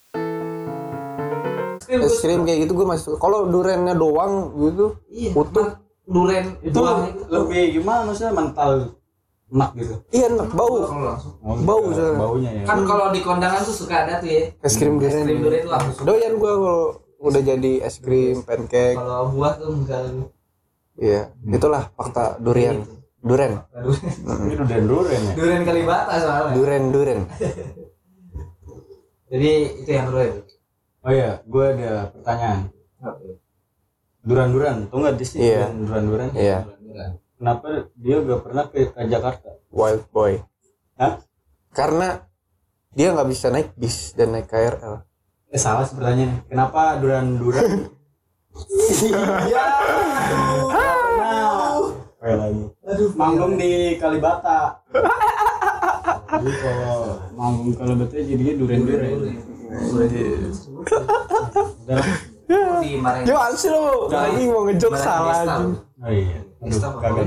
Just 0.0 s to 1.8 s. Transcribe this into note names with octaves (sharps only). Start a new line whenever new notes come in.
E3 A4
E3
C#3
C#3
D3 A4
A#4
F#3 A4 B4
A#4 C5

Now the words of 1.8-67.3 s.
krim Es krim kayak gitu gua masih suka. Kalau duriannya doang gitu, Iya. utuh. Durian Itu doang itu. lebih gimana maksudnya mental enak gitu. Iya, enak bau. Oh, Bau, gitu. soalnya. baunya ya. Kan kalau di kondangan tuh suka ada tuh ya. Es krim Es durian. krim durian tuh langsung suka. Doyan gua kalau udah jadi es krim, pancake. Kalau buah tuh enggak. Iya, itulah fakta durian. Duren, Aduh. Ini durian durian ya. Durian kalibata soalnya. duren, duren. Jadi itu yang kedua itu. Oh iya, gue ada pertanyaan. Duran-duran, tuh nggak di sini Iya. duran-duran? Iya, Durian. Kenapa dia gak pernah ke, ke Jakarta? wild boy. Hah? Karena dia nggak bisa naik bis dan naik KRL. Eh salah sebenarnya. Kenapa duran-duran? Iya. Nah, kayak lagi. Manggung di Kalibata. Jadi kalau manggung Kalibata jadinya duren-duren. Udah. Dimarahin. Gimana sih lo? Lagi mau ngejok salah. Oh iya. Desta apa? kagak